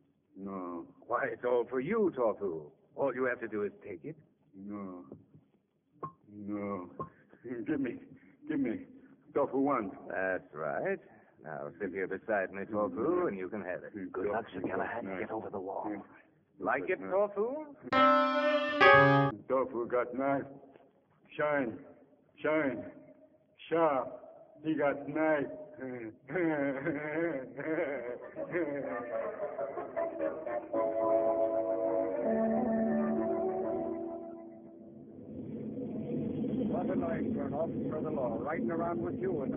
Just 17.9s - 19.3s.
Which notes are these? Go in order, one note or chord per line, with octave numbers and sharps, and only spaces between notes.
C4 D4
G4 G#4 C#5
C#3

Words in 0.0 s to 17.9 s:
No. Why, it's all for you, Torfu. All you have to do is take it. No. No. Give me. Give me. Tofu one. That's right. Now sit here beside me, Torfu, and you can have it. Good luck, Sir Galahad. Get over the wall. Like it, Torfu?